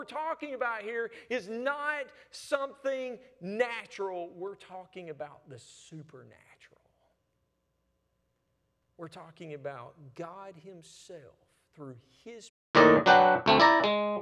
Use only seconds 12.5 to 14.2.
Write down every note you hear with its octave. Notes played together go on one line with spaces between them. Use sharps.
D#2 A2 D#3 D5 D#5
F#3 D4 B4 F#5 G5
D2 A3 C4
E4 D5 A#5
G#3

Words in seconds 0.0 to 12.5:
talking about here is not something natural, we're talking about the supernatural. We're talking about God Himself, through His